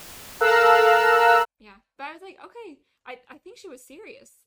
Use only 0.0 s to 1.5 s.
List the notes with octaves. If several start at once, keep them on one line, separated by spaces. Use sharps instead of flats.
A4 A#4 F5 A#5 E6 F#6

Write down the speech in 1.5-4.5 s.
Yeah. But I was like, okay. I, I think she was serious.